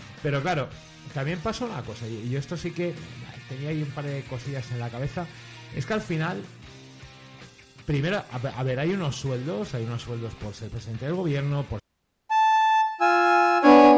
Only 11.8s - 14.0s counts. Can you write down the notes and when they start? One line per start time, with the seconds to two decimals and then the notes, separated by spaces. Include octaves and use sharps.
12.31 A5
13.01 F4 G#5 E6
13.63 B3 D4 C#5 G#5